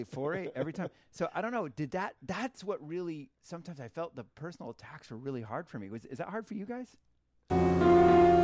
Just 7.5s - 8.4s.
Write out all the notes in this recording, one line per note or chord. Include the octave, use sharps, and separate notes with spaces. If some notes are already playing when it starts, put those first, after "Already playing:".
Already playing: F2 C#3 G#3 F#4
F4
F#4
F4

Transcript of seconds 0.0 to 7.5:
Four eight every time. So I don't know. Did that? That's what really. Sometimes I felt the personal attacks were really hard for me. Was is that hard for you guys?